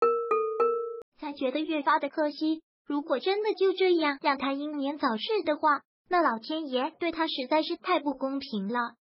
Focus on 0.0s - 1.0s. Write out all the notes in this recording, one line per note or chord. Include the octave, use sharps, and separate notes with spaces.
A#4
A4
A#4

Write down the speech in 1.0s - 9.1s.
才觉得越发的可惜。如果真的就这样让他英年早逝的话，那老天爷对他实在是太不公平了。